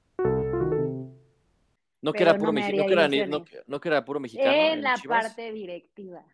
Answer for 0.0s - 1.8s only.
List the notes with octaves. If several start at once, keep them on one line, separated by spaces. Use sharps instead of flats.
F#4
C2 A4
C2
F4
D#3 F#4
A4
C3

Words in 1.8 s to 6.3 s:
No que, era puro no, no, que era puro mexicano. En, la parte directiva.